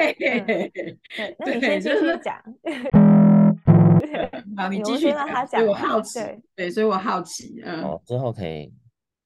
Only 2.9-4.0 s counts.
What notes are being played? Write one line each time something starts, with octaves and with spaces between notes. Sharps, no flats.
E3 G#3
A2 D#3 F3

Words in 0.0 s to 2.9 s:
对对。那你先继续讲，